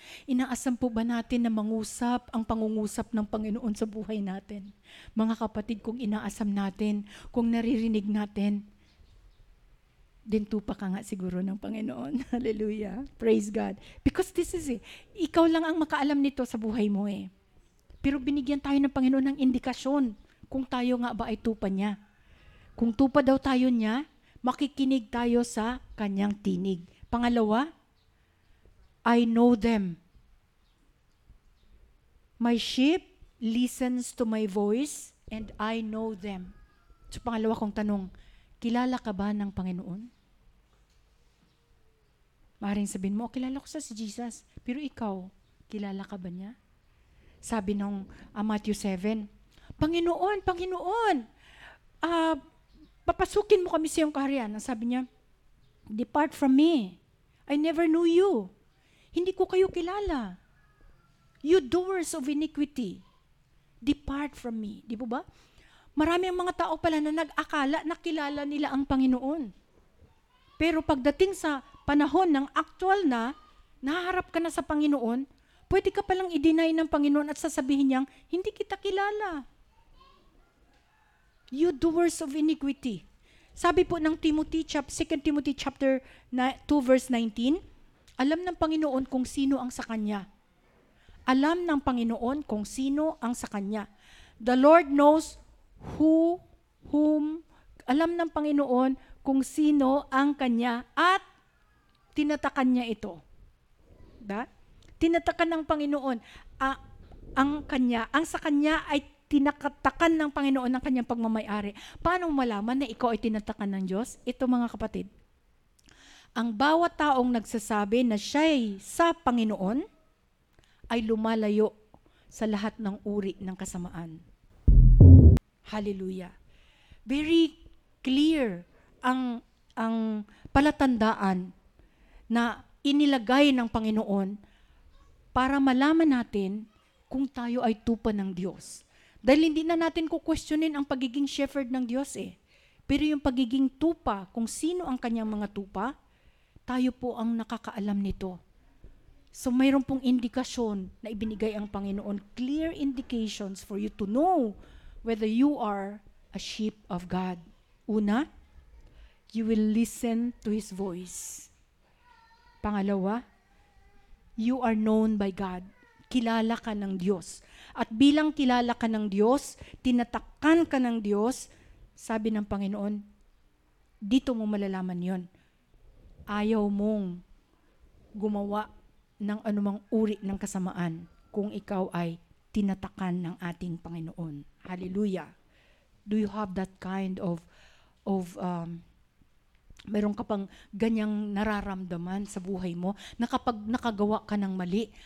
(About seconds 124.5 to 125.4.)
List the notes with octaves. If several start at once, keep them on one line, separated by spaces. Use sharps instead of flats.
E1
F2
D#2